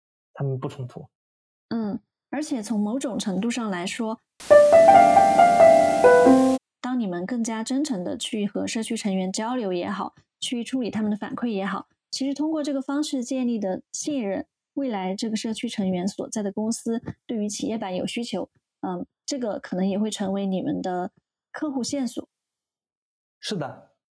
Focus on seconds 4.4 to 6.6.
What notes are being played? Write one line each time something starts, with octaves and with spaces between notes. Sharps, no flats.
D5
E5
G5
F5
G5
F5
E5
B4
C4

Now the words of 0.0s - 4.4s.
他们不冲突。嗯，而且从某种程度上来说，